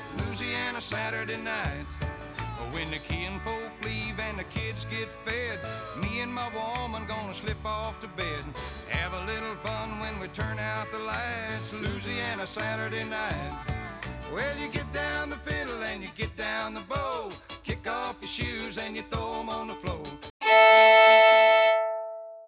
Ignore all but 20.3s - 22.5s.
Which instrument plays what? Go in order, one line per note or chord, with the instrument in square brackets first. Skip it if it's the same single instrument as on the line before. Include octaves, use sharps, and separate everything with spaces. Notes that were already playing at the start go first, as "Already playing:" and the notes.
[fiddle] A4 E5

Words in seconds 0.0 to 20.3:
Louisiana Saturday night. When the kinfolk leave and the kids get fed, me and my woman gonna slip off to bed. Have a little fun when we turn out the lights, Louisiana Saturday night. Well, you get down the fiddle and you get down the bow. Kick off your shoes and you throw 'em on the floor.